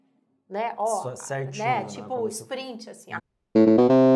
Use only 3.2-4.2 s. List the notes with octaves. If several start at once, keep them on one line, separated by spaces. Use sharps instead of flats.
A2
A2
B2
C3